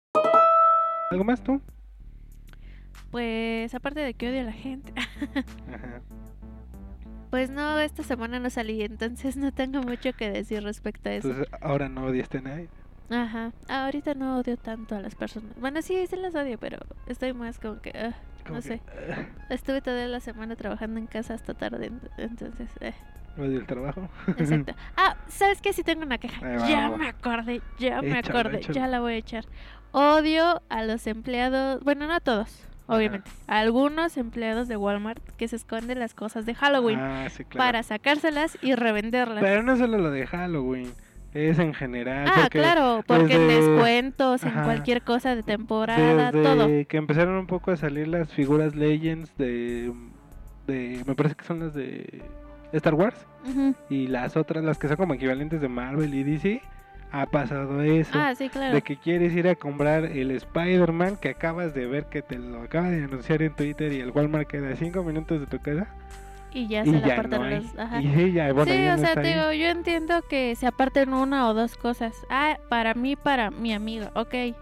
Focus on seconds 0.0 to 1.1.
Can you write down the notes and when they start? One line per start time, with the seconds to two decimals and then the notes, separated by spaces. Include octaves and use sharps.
0.15 D#5
0.24 E5
0.34 E6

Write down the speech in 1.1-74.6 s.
¿Algo más tú? Pues aparte de que odio a la gente. Ajá. Pues no, esta semana no salí, entonces no tengo mucho que decir respecto a eso. Entonces, ahora no odiaste a nadie. Ajá. Ahorita no odio tanto a las personas. Bueno, sí, sí las odio, pero estoy más como que... ah, Como no que, sé. ah, Estuve toda la semana trabajando en casa hasta tarde, ent- entonces... eh, odio el trabajo. exacto. Ah, ¿sabes qué? Sí tengo una queja. Va, ya va. me acordé, ya me acordé, ya la voy a echar. Odio a los empleados, bueno, no a todos, obviamente. A algunos empleados de Walmart que se esconden las cosas de Halloween Ah, sí, claro. para sacárselas y revenderlas. Pero no solo lo de Halloween, es en general. Ah, porque claro, porque en descuentos, en cualquier cosa de temporada, Desde todo. que empezaron un poco a salir las figuras Legends de, de. Me parece que son las de Star Wars. Y las otras, las que son como equivalentes de Marvel y DC. Ha pasado eso. Ah, sí, claro. De que quieres ir a comprar el Spider-Man que acabas de ver que te lo acaba de anunciar en Twitter y el Walmart queda a 5 minutos de tu casa. Y ya y se la ya apartan no los. Ajá. Y sí, ya, bueno, sí, ya o no sea, te digo, yo entiendo que se aparten una o dos cosas. Ah, para mí, para mi amigo, ok.